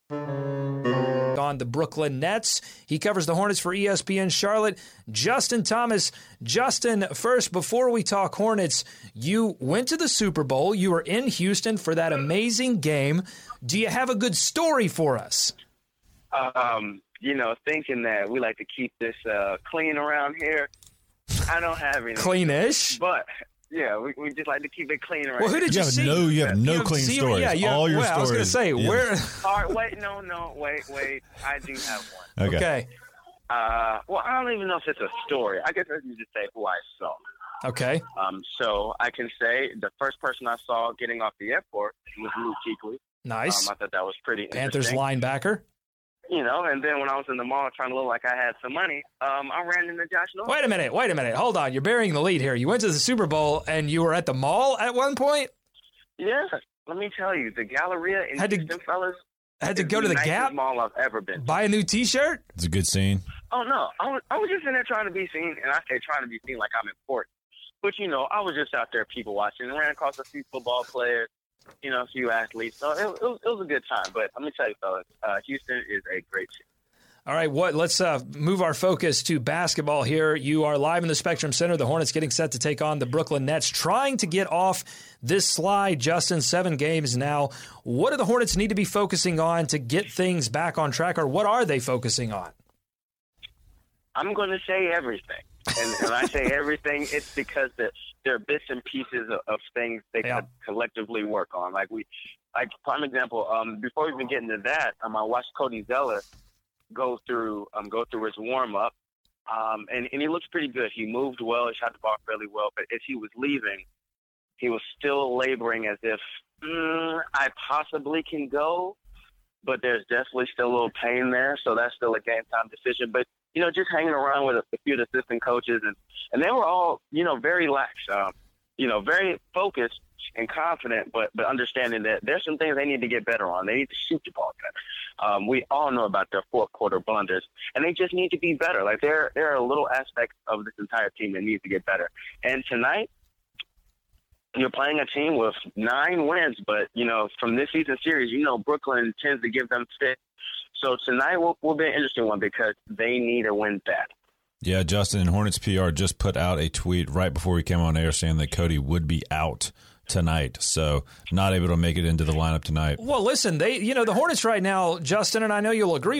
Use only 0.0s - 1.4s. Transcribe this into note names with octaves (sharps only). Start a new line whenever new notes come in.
D3
C#3
B2
C3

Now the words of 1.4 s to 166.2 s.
on the Brooklyn Nets. He covers the Hornets for ESPN Charlotte. Justin Thomas. Justin, first, before we talk Hornets, you went to the Super Bowl. You were in Houston for that amazing game. Do you have a good story for us? um, you know, thinking that we like to keep this uh, clean around here. I don't have any, Cleanish. but yeah, we, we just like to keep it clean around. Well, who did You you, have see? no you have no You have clean zero- stories. Yeah, you have- All your well, I was going to say yeah. where. All right, wait, no, no, wait, wait. I do have one. Okay. Okay. Uh, well, I don't even know if it's a story. I guess I can just say who I saw. Okay. Um, so I can say the first person I saw getting off the airport was Luke Kuechly. Nice. Um, I thought that was pretty Panthers interesting. linebacker. You know, and then when I was in the mall trying to look like I had some money, um, I ran into Josh Norman. Wait a minute. Wait a minute. Hold on. You're burying the lead here. You went to the Super Bowl and you were at the mall at one point. Yeah, let me tell you, the Galleria in Had to- Houston, fellas, Had to go to the nicest Gap, mall I've ever been. to. buy a new T-shirt. It's a good scene. Oh no, I was I was just in there trying to be seen, and I say trying to be seen like I'm important. But you know, I was just out there people watching, and ran across a few football players, you know, a few athletes. So it, it, was, it was a good time. But let me tell you, fellas, uh, Houston is a great city. All right, what? Let's uh, move our focus to basketball here. You are live in the Spectrum Center. The Hornets getting set to take on the Brooklyn Nets, trying to get off this slide. Justin, seven games now. What do the Hornets need to be focusing on to get things back on track, or what are they focusing on? I'm going to say everything, and when I say everything, it's because the, there are bits and pieces of, of things they Yeah. could collectively work on. Like we, like prime example. Um, before we even get into that, um, I watched Cody Zeller go through um go through his warm up, um, and and he looks pretty good. He moved well, he shot the ball fairly well, but as he was leaving, he was still laboring as if mm, I possibly can go, but there's definitely still a little pain there. So that's still a game time decision. But you know, just hanging around with a, a few assistant coaches, and and they were all you know very lax, um, you know, very focused and confident, but but understanding that there's some things they need to get better on. They need to shoot the ball better. Um, we all know about their fourth quarter blunders, and they just need to be better. Like there there are little aspects of this entire team that needs to get better. And tonight, you're playing a team with nine wins, but you know from this season series, you know Brooklyn tends to give them six. So tonight will, will be an interesting one because they need a win bad. Yeah, Justin and Hornets PR just put out a tweet right before we came on air saying that Cody would be out tonight, so not able to make it into the lineup tonight. Well, listen, they you know the Hornets right now, Justin, and I know you'll agree